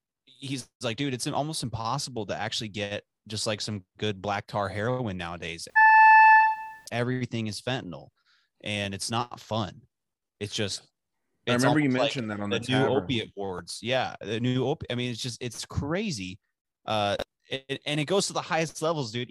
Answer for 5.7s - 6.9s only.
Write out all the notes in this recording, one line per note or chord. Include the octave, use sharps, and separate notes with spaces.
A5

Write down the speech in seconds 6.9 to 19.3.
Everything is fentanyl and it's not fun it's just I remember you like- mentioned that on the, the new opiate wards. Yeah, the new opiate. I mean, it's just it's crazy, uh, it, and it goes to the highest levels, dude.